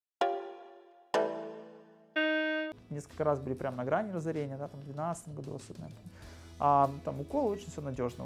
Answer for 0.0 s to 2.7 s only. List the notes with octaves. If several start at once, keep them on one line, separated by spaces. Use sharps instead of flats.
F4 G4 C#5
E3 G3 A3
D#4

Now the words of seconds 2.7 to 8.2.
несколько раз были прямо на грани разорения, да, там в 2012 году особенно. А там укол очень все надежно.